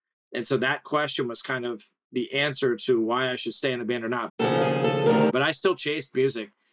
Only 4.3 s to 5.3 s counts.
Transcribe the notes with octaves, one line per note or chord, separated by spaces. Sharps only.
D#2 C#3 F3 A4
G#4
A4
D2 C3 D#3 A#4